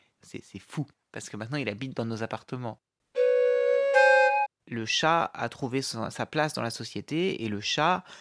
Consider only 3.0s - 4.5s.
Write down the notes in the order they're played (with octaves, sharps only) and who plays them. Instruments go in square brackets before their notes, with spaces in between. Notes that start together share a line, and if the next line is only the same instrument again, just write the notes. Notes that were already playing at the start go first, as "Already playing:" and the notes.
[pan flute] B4 [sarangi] C#5
[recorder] C5 [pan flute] G#5